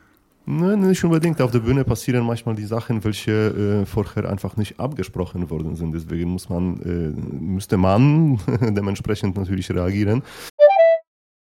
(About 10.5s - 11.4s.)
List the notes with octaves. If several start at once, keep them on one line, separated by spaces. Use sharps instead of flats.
D5
G5
E5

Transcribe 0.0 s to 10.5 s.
Nein, nicht unbedingt. Auf der Bühne passieren manchmal die Sachen, welche äh, vorher einfach nicht abgesprochen worden sind. Deswegen muss man, äh, müsste man dementsprechend natürlich reagieren.